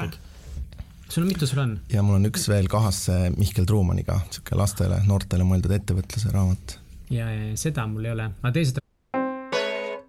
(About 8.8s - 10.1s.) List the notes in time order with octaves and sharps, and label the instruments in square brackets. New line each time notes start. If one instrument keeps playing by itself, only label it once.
[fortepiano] C4
[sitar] G#3 B4 C#5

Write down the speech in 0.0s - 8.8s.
õpik. Sul on, mitu sul on? ja mul on üks veel kahasse Mihkel Truumaniga, sihuke lastele, noortele mõeldud ettevõtluse raamat ja, ja seda mul ei ole, aga teised